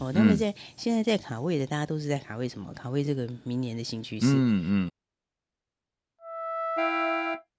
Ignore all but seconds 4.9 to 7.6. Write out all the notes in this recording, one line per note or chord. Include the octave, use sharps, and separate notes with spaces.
E5
E4 F5 G5